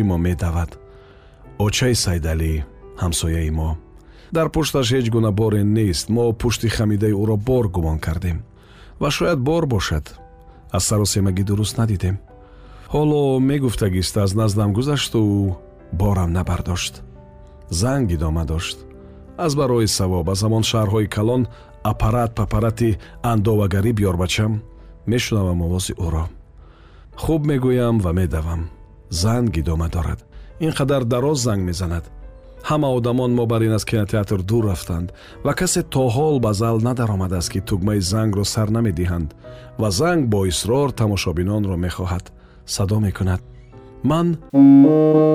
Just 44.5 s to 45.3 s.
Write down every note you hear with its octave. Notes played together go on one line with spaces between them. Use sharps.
C#3
D#3
D#3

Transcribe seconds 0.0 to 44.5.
мо медавад. Очаи сайдалӣ ҳамсояи мо. Дар пушташ ҳеҷ гуна боре нест. Мо пушти хамидаи ӯро бор гумон кардем. Ва шояд бор бошад. Аз саросемагӣ дуруст надидем. Ҳоло мегуфтагист аз наздам гузашту борам набардошт занг идома дошт. Аз барои савоб аз ҳамон шаҳрҳои калон аппарат папарати андовагарӣ биёр бачам мешунавам овози ӯро. Хуб мегӯям ва медавам. Занг идома дорад. Ин қадар дароз занг мезанад. Ҳама одамон мобарин аз кинотеатр дур рафтанд ва касе то ҳол ба зал надаромадааст ки тугмаи зангро сар намедиҳанд ва занг бо исрор тамошобинонро мехоҳад. Садо мекунад. Ман